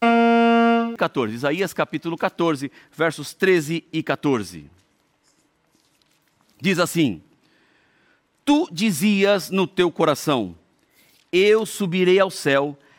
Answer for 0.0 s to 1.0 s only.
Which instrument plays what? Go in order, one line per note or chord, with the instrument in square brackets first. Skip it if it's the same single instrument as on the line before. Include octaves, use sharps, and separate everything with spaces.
[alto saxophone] A#3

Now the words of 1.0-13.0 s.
14. Isaías capítulo 14, versos 13 e 14. Diz assim: Tu dizias no teu coração: Eu subirei ao céu,